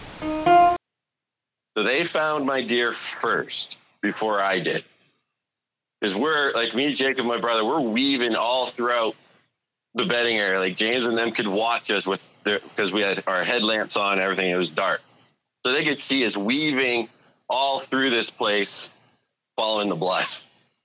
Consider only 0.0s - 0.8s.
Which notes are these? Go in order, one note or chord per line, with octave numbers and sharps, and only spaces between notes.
D#4
F4